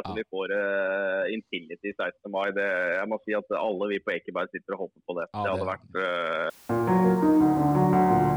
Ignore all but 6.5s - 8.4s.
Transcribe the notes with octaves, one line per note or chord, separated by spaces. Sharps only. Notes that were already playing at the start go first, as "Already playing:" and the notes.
A#2
F#3
A#3
D#4
D2
D3
F#3
D2
A#2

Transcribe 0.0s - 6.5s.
At ja. vi får uh, Infinity 16. mai. Det, jeg må si at alle vi på Ekeberg sitter og håper på det. Ja, det, hadde vært, uh,